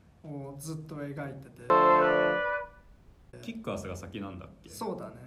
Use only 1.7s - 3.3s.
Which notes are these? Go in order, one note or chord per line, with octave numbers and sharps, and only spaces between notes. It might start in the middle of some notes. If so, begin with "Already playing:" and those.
Already playing: D3 F3 A3 A4 C5
B4 D5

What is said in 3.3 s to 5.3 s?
キックアスが先なんだっけ？そうだね。